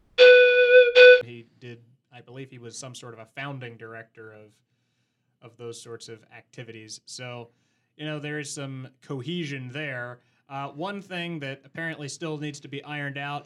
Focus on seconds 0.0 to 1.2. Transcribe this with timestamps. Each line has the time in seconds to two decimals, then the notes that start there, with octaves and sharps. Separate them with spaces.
0.19 B4
0.95 B4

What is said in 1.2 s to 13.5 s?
he did, I believe, he was some sort of a founding director of of those sorts of activities. So, you know, there is some cohesion there. Uh, one thing that apparently still needs to be ironed out